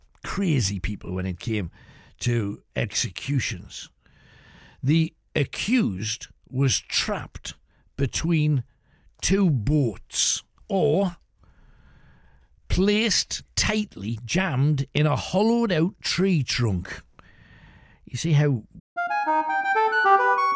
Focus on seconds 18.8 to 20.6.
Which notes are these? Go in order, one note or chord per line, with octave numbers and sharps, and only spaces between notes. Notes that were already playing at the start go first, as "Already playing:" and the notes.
F5
G#5
D#4
G5
G5
A4
F#6
G4
B4
C#6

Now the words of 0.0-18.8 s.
crazy people when it came to executions. The accused was trapped between two boats or placed tightly jammed in a hollowed out tree trunk. You see how